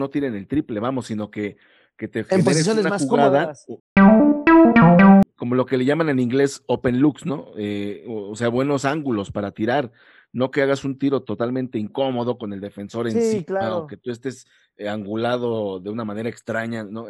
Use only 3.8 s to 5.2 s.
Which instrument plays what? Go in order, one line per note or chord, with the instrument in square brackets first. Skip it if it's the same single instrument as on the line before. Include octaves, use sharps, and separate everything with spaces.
[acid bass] G3
A3
D4
E4
A#3
A#3
E3
F3
G3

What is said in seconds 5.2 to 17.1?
como lo que le llaman en inglés open looks, ¿no? Eh, o, o sea, buenos ángulos para tirar, no que hagas un tiro totalmente incómodo con el defensor Sí, encima claro. o que tú estés eh, angulado de una manera extraña, ¿no?